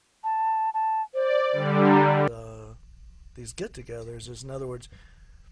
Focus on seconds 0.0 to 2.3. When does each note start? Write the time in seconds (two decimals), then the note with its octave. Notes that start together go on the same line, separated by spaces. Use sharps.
0.24 A5
0.74 A5
1.15 C5 D5
1.52 D3 G3
1.89 A#5